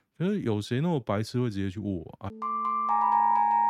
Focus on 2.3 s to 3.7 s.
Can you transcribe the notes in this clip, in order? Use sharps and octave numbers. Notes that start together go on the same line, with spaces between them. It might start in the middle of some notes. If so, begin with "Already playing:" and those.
Already playing: A3 A4
C6 D6
C6 D6
G#5 A#5
B5
G#5 A#5
G#5 A#5
A#5